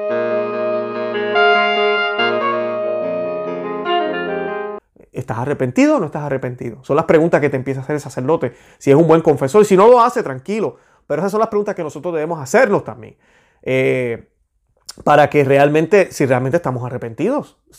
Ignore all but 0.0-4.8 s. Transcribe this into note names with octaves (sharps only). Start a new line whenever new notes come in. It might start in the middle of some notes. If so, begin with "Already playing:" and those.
Already playing: G#3 D#5
A#2
G#3
A#2
G#3
A#2
G#3
G#3 F5
G#3
G#3
G#3
A#2 F5
D#5
A#2 C#5
D#5
G#3
A#2
F2
C#3
F2
G#3
G#3 F4
D#4
F2
F4
G#3 G4
G#3